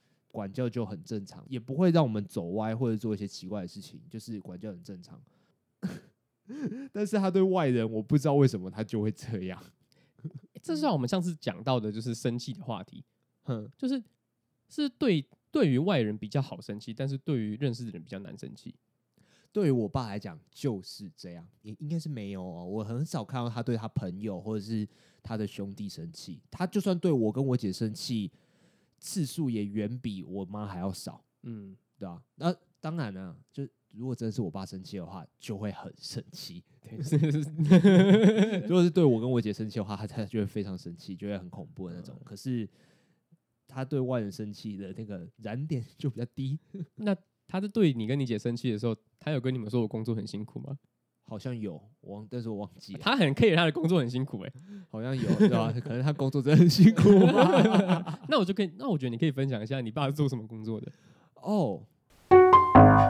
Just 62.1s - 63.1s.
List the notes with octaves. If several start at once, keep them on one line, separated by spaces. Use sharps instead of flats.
F#4
C6
G#1